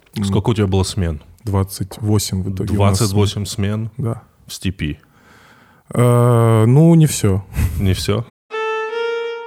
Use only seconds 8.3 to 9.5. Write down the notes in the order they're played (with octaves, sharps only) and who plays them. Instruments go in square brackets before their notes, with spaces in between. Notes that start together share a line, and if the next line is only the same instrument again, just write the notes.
[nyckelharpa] A4
A#4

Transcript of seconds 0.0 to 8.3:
Сколько у тебя было смен? 28 в итоге. у нас. 28 смен Да. в степи. Э, ну, не все, Не все?